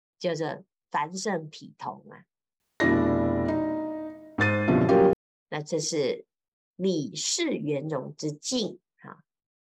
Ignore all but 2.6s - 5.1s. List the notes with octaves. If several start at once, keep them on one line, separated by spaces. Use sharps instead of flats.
F1 B2 D4 E4 D5 A#6
D#4
G#2 C5 A6 D#7
C2 F#2 B2 D3 F3
F#3 G3 A#3 C#4 F4 G4